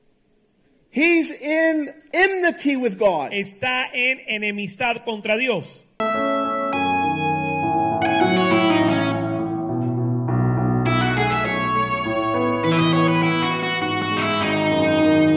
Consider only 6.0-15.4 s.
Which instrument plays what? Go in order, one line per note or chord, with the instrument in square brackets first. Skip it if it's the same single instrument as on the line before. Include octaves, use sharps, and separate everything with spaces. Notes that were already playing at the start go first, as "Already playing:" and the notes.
Already playing: [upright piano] A3 [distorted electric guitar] E5
[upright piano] C#4
C#4
[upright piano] F#2 [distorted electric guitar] G#5
[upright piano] D#3
C#4
A2
A2
[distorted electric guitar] F#5
G#5
[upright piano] F#3 [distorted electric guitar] F#5
[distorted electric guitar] C#5
[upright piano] A2 [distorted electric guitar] E4
[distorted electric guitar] D#4
[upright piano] A1
[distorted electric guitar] C#4
[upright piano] A2
A2
B2
B2
B1
B1
[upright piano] B1 [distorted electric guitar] E4
[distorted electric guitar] F#4
[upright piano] A3 [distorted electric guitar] G#4
[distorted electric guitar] E5
[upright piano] B1 [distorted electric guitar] C#5
[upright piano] A3
A2
B3
[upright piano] E3 [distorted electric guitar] B4
[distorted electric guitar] E5
D#5
[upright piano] B3 [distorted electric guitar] C#5
[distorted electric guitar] B4
[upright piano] B3 [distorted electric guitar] E4
[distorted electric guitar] F#4
[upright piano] B3
[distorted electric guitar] F#4
[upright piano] G#2 [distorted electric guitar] F#4
[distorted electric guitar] F#4
[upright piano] G#3
[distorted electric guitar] D#4
E4
[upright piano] G#1 [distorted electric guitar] D#4
[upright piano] F#2
D#3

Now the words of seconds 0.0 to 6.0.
He's in enmity with God. Está en enemistad contra Dios.